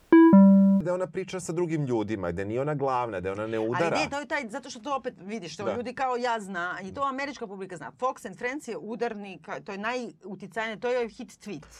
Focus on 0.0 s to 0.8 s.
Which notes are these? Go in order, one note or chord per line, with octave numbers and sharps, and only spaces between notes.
E4
G3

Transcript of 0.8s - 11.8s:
da ona priča sa drugim ljudima, gde nije ona glavna, da ona ne udara. Ali ne, to je taj, zato što to opet vidiš, to Da. ljudi kao ja zna, i to američka publika zna. Fox and Friends je udarni, to je najuticajnije, to je hit tweet.